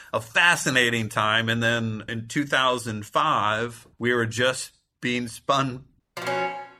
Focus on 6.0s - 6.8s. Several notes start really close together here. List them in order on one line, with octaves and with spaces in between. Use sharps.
F3 B2 C#4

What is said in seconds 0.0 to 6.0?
a fascinating time. And then in 2005, we were just being spun